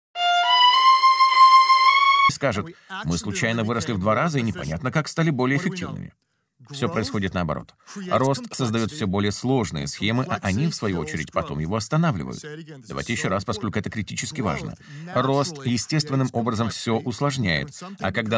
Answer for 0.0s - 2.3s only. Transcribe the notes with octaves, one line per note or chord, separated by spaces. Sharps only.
F5
B5
C6
C6
C#6